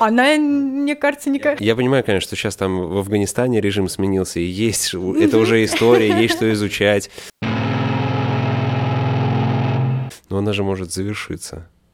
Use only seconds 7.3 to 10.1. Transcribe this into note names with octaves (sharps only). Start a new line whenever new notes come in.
A2 C3